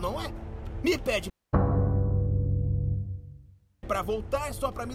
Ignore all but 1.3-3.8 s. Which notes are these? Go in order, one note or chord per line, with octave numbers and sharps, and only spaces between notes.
F#1 C#2 G2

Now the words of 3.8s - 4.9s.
para voltar só para me